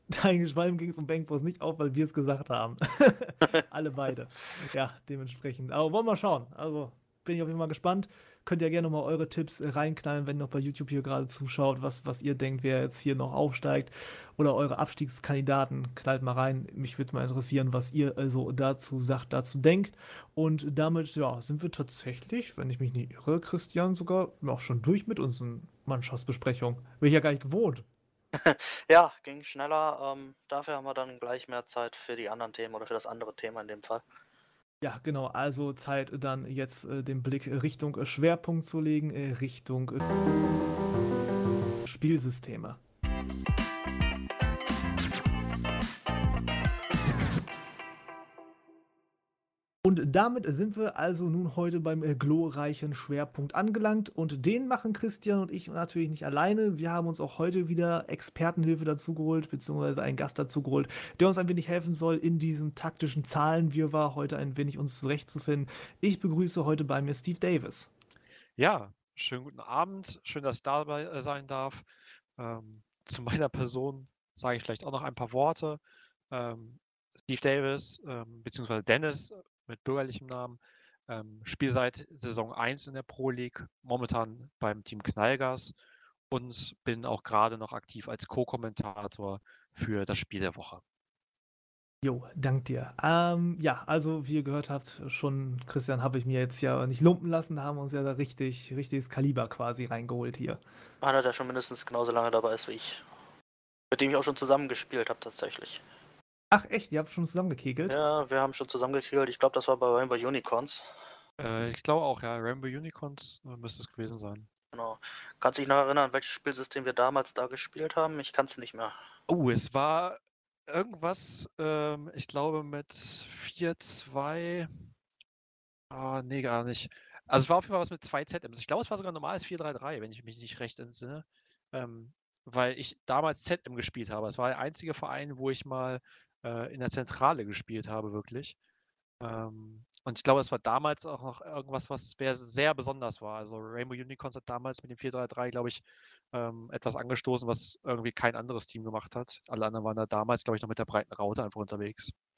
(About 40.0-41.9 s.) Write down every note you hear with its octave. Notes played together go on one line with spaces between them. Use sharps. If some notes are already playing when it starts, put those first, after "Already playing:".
Already playing: E2
G3
D#3
E2
E2
G3
A#2
B3
G3
A#2
A#2